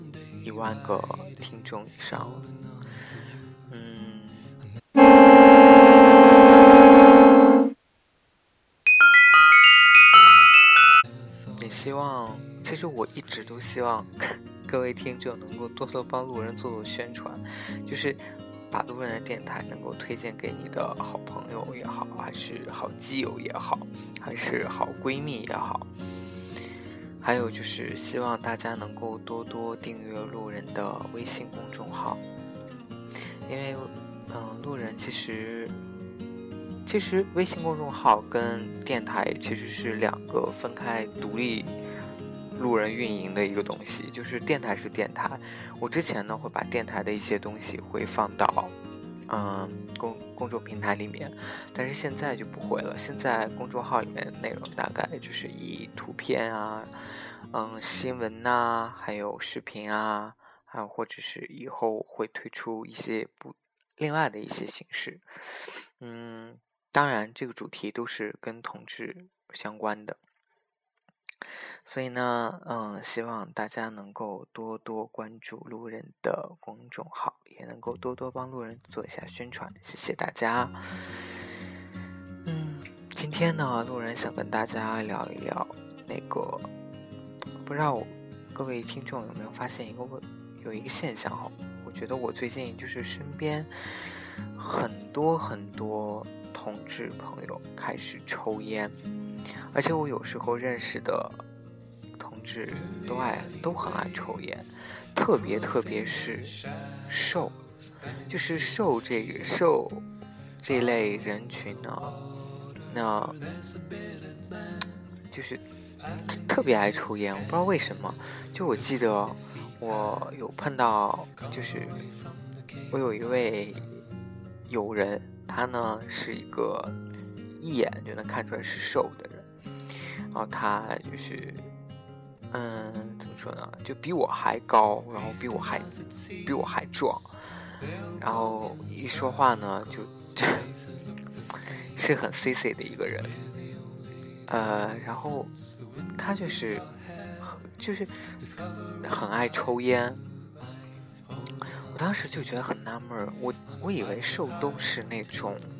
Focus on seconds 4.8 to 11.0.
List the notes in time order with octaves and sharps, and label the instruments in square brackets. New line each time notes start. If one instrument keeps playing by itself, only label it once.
[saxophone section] A3 A#3 C4 C#4
[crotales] D#7
F6
B6
D#6
C#7
F7
D#7
E6
D#6
E7
F#6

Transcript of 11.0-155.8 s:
也希望，其实我一直都希望各位听众能够多多帮路人做做宣传，就是。把路人的电台能够推荐给你的好朋友也好，还是好基友也好，还是好闺蜜也好，还有就是希望大家能够多多订阅路人的微信公众号，因为，嗯，路人其实，其实微信公众号跟电台其实是两个分开独立。路人运营的一个东西，就是电台是电台。我之前呢会把电台的一些东西会放到，嗯，公公众平台里面，但是现在就不会了。现在公众号里面内容大概就是以图片啊，嗯，新闻呐，还有视频啊，还有或者是以后会推出一些不另外的一些形式。嗯，当然这个主题都是跟同志相关的。所以呢，嗯，希望大家能够多多关注路人的公众号，也能够多多帮路人做一下宣传，谢谢大家。嗯，今天呢，路人想跟大家聊一聊那个，不知道各位听众有没有发现一个问，有一个现象哈，我觉得我最近就是身边很多很多同志朋友开始抽烟。而且我有时候认识的同志都爱都很爱抽烟，特别特别是瘦，就是瘦这个瘦这类人群呢，那就是特别爱抽烟，我不知道为什么。就我记得我有碰到，就是我有一位友人，他呢是一个一眼就能看出来是瘦的人。然后他就是，嗯，怎么说呢？就比我还高，然后比我还比我还壮，然后一说话呢，就 是很 C C 的一个人，呃，然后他就是就是很爱抽烟。我当时就觉得很纳闷，我我以为瘦都是那种